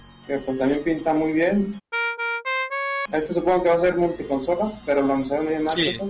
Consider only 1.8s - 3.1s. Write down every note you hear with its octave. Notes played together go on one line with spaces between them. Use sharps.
A#4
A#4
C5
C#5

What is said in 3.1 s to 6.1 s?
Este supongo que va a ser multiconsolas, pero lo anunciaron en Microsoft.